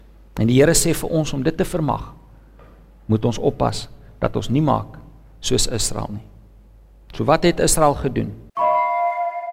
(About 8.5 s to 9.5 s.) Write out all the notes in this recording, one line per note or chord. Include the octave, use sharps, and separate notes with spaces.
D#5 F5 B5 C#6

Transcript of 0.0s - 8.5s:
En die Here sê vir ons om dit te vermag, moet ons oppas dat ons nie maak soos Israel nie. So wat het Israel gedoen?